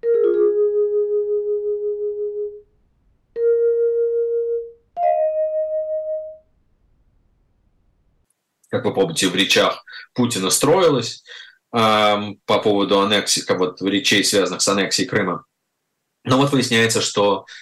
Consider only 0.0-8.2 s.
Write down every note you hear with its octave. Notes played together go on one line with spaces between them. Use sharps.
A#4
G#4
F4
G#4
A#4
F5
D#5